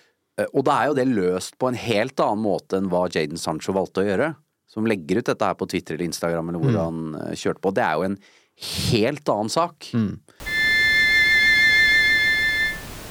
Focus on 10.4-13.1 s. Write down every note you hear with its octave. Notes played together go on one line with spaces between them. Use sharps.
A6 C7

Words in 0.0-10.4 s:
Uh, og da er jo det løst på en helt annen måte enn hva Jaden Sancho valgte å gjøre. Som legger ut dette her på Twitter eller Instagram eller hvor han uh, kjørte på. Det er jo en helt annen sak.